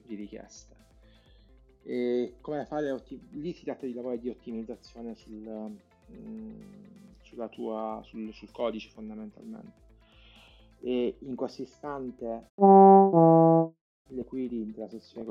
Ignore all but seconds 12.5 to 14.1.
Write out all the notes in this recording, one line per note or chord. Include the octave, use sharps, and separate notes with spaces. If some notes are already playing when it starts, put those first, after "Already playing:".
G3
E3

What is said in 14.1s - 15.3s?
le query della sessione che